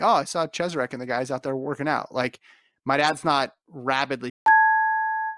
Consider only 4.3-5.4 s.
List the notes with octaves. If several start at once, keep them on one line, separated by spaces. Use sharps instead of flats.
A5 G#6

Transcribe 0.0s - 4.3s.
"Oh, I saw Cheserek and the guys out there working out." Like my dad's not rabidly